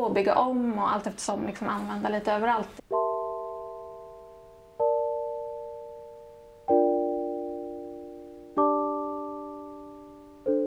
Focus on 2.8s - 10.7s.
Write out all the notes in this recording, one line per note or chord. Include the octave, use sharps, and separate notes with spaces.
G4 A#4 E5 A5 C6
A#4 D5 A5
D4 F4 A#4 D5 G5
D4 G4 D5 A5 D6
D4 A4 C5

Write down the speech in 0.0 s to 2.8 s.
och bygga om och allt eftersom liksom använda lite överallt